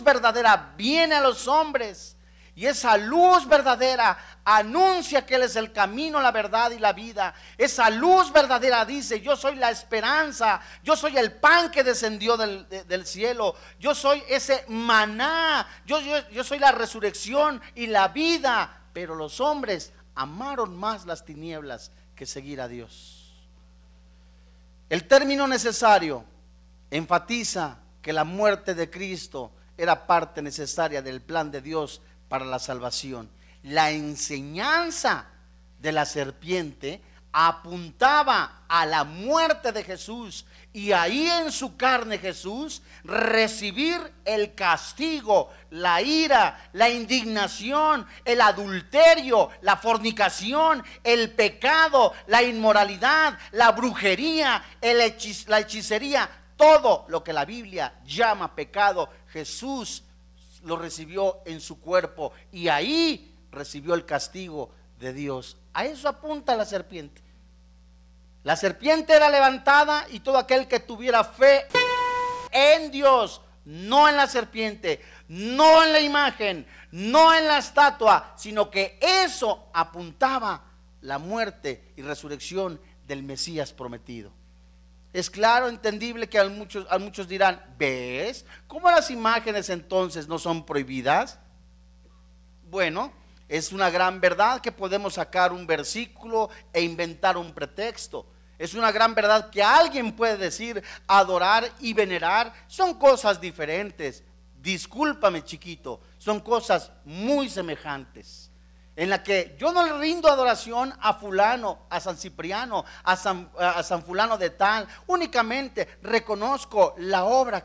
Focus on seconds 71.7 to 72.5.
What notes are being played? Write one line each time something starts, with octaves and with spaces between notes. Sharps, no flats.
B4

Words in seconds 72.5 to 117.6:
en Dios, no en la serpiente, no en la imagen, no en la estatua, sino que eso apuntaba la muerte y resurrección del Mesías prometido. Es claro, entendible que a muchos, a muchos dirán, ¿ves? ¿Cómo las imágenes entonces no son prohibidas? Bueno, es una gran verdad que podemos sacar un versículo e inventar un pretexto. Es una gran verdad que alguien puede decir adorar y venerar son cosas diferentes. Discúlpame chiquito, son cosas muy semejantes. En la que yo no le rindo adoración a fulano, a San Cipriano, a San, fulano de tal. Únicamente reconozco la obra